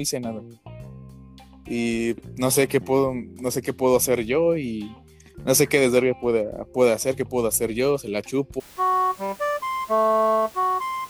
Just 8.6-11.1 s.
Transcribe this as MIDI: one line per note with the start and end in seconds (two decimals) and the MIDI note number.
8.78 9.11 66
9.19 9.32 55
9.40 9.57 74
9.62 9.84 84
9.89 10.46 57
10.56 10.78 66
10.80 11.04 84